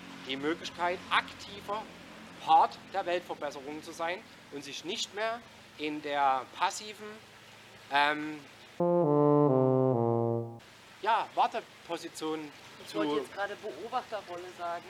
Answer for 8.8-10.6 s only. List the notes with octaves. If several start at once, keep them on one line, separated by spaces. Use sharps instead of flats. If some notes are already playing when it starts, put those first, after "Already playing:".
Already playing: F3
D3
C3
A#2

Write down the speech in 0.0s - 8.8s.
die Möglichkeit, aktiver Part der Weltverbesserung zu sein und sich nicht mehr in der passiven ähm,